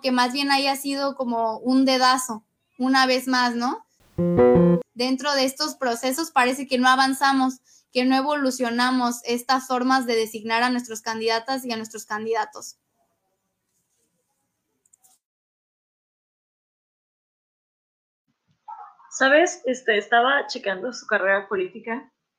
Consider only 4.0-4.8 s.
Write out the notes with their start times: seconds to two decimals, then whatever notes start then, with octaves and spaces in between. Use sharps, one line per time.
4.18 F3
4.37 B3 F#4 B4
4.55 F3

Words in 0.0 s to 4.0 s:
Que más bien haya sido como un dedazo, una vez más, ¿no?